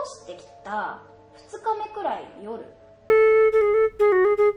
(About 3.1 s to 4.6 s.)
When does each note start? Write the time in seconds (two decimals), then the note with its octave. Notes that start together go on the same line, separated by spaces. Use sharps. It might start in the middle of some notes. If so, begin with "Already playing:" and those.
Already playing: A4
3.52 A4
3.61 G#4
3.74 A4
3.99 G#4
4.12 F#4
4.25 G#4
4.37 G#4